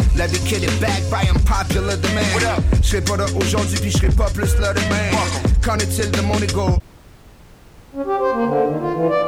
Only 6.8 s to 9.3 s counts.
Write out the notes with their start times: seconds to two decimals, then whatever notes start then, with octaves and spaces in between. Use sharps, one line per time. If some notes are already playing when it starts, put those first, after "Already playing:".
7.95 C#4
8.06 G4
8.20 C5
8.32 A#3
8.45 D3
8.66 D#3
8.80 F4
8.93 E3
9.09 D5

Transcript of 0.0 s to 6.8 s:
la kid est back by unpopular demand. Je serai pas là aujourd'hui puis je serai pas plus là demain. Qu'en est-il de mon ego?